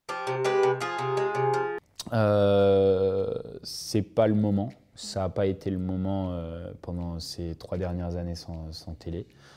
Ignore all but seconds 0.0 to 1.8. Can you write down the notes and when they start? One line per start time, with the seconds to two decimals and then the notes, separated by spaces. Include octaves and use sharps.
0.09 F3 G4
0.27 C3
0.44 G#3 G4 B4
0.63 C3
0.80 F3 F4 G#4
0.99 C3
1.17 G#3
1.35 C3
1.54 F3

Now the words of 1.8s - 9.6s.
Euh, c'est pas le moment. Ça n'a pas été le moment euh, pendant ces trois dernières années sans, sans télé,